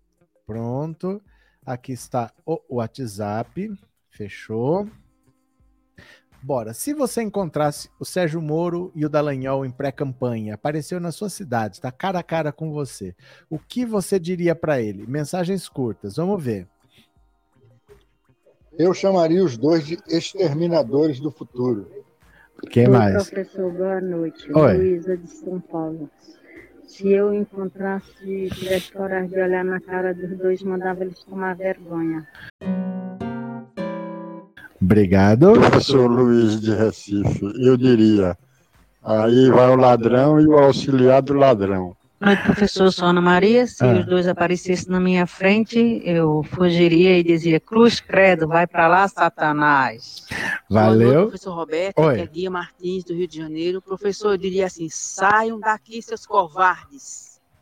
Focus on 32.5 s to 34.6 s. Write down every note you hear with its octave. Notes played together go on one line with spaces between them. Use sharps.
B2 F#3 G3 D#5
C3 A#3 G4 F5
F3 G#3 E4 G4 C#5 D5